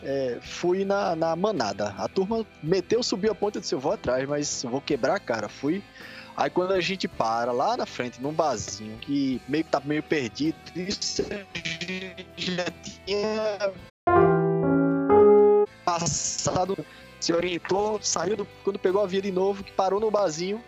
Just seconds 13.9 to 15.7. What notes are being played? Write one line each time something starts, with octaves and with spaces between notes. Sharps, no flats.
F4
E3 G4
C#4
G#3 G#4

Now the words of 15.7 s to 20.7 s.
passado, se orientou, saiu do, quando pegou a via de novo, que parou no barzinho.